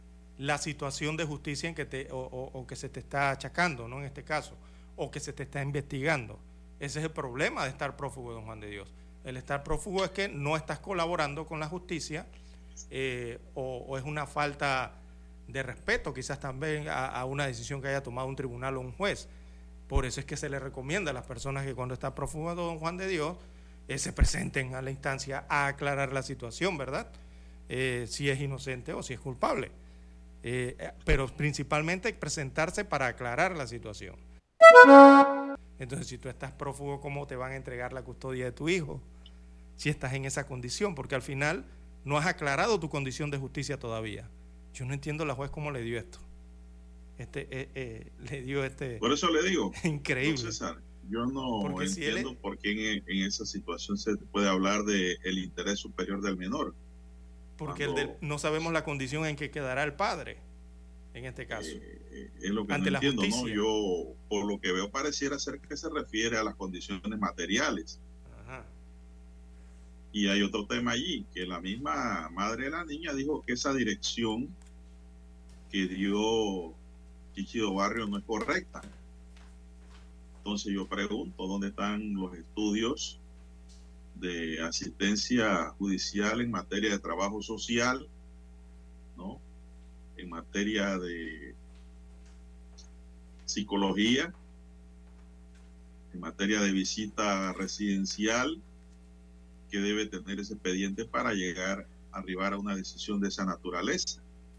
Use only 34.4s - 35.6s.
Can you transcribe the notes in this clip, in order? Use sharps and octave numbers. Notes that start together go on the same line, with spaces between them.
E5
B4
C#4